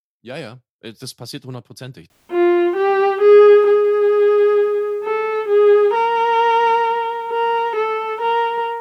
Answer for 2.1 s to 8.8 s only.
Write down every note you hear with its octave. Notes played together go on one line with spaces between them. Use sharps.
F4
G4
G#4
G#4
A4
G#4
A#4
A#4
A4
A#4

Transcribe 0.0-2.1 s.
Ja, ja. Äh, Das passiert hundertprozentig.